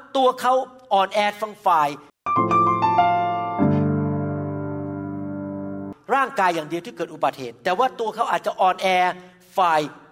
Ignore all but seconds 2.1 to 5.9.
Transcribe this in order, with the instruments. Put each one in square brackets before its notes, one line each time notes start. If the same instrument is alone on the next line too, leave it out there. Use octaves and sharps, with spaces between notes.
[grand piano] D6
A2 F3 A3 C6
D6
C6
A5
F5
G2 D3 A3